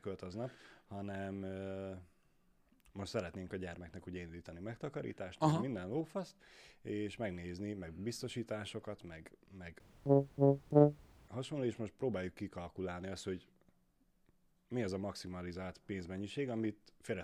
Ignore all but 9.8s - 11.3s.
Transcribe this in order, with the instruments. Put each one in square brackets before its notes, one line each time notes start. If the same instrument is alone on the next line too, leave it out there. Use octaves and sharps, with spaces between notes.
[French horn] C#3
C#3
D3